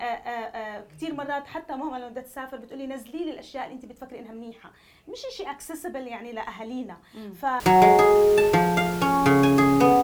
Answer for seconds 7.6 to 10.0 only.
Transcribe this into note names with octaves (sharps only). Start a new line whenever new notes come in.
F#3
G#3
G#4
A5
F3
F5
C#4
C#3
G#5
G#4
B3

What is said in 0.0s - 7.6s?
آه آه آه كثير مرات حتى ماما لما بدها تسافر بتقولي نزلي لي الأشياء اللي انت بتفكري إنها منيحة. مش شيء اكسسبل يعني لأهالينا.